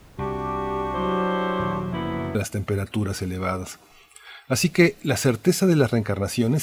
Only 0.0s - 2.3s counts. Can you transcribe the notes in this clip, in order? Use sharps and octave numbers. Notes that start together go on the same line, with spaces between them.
C2 D4 F#4 G4
F#3 E4 G4 C5
D#1
F#1 F#2 F3 A#3 B3 E4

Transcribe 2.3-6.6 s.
las temperaturas elevadas. Así que la certeza de las reencarnaciones